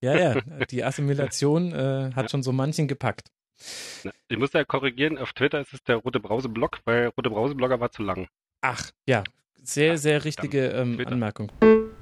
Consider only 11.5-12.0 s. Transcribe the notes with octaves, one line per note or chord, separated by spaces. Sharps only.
A3